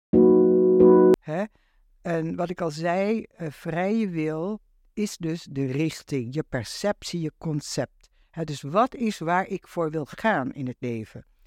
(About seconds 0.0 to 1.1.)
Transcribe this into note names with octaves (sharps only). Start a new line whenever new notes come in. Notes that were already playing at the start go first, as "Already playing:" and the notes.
F#3 A#3 D#4 F#4 B4
F#3 A#3 D#4 F#4 B4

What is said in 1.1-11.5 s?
Hè? En wat ik al zei, uh, vrije wil is dus de richting, je perceptie, je concept. dus wat is waar ik voor wil gaan in het leven?